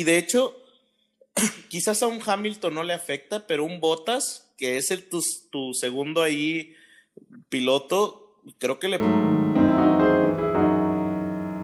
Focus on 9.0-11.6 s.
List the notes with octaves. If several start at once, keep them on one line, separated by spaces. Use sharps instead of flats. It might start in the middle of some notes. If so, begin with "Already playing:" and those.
Already playing: G#2 F#3 A3
D#3
F#2 C4 D#4
E4
D#4 F#4
E3
G#4 C5
E3
E4 G#4
F#2 D#4 F#4